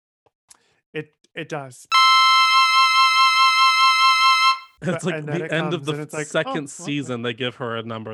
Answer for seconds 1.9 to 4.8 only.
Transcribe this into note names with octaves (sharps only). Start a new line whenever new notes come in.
C6 E6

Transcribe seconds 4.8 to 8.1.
It's but- like the it end of the it's like, oh, second okay. season, they give her a number.